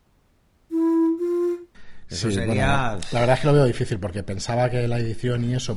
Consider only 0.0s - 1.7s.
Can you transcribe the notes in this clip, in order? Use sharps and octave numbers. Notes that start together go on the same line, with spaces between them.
E4
F4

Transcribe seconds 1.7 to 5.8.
Eso Sí, sería. bueno, la verdad es que lo veo difícil porque pensaba que la edición y eso,